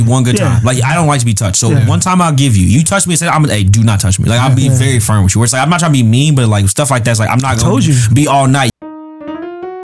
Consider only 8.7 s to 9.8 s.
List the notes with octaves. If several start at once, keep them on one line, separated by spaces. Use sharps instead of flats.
D#4
D4
D#4
E4
F4
F#4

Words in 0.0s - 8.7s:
me one good Yeah. time. Like I don't like to be touched. So Yeah. one time I'll give you. You touch me and say, "I'm gonna." hey, do not touch me." Like I'll be Yeah. very firm with you. Where it's like I'm not trying to be mean, but like stuff like that's like I'm not gonna told you. be all night.